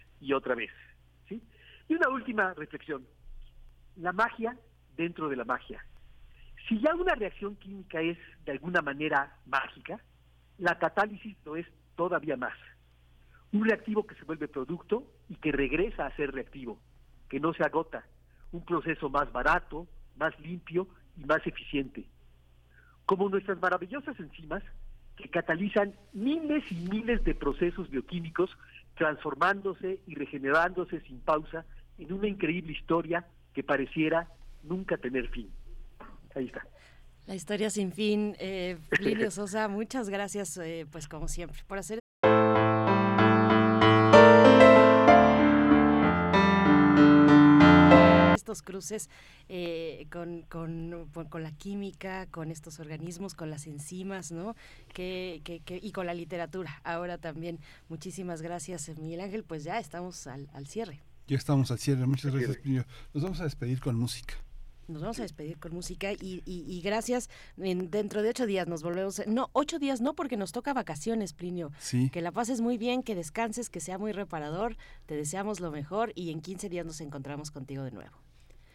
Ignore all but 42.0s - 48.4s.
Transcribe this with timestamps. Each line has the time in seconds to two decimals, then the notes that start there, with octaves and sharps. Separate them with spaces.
42.23 A2 A4 C5
42.55 A2
42.87 G3
43.18 A2
43.50 A2
43.81 A2
44.13 A3 A#4 D5
44.44 C4
44.60 C5 E5
44.76 A3
45.07 D2 D5 F5
45.39 D3
45.71 D2
46.02 F2
46.33 G3
46.65 D3
46.97 D3
47.28 D3
47.60 F2
47.91 G2 C5 E5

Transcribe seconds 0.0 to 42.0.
y otra vez. Y una última reflexión. La magia dentro de la magia. Si ya una reacción química es de alguna manera mágica, la catálisis lo es todavía más. Un reactivo que se vuelve producto y que regresa a ser reactivo, que no se agota. Un proceso más barato, más limpio y más eficiente. Como nuestras maravillosas enzimas, que catalizan miles y miles de procesos bioquímicos, transformándose y regenerándose sin pausa en una increíble historia que pareciera nunca tener fin. Ahí está. La historia sin fin, eh, Plinio Sosa, muchas gracias, eh, pues como siempre, por hacer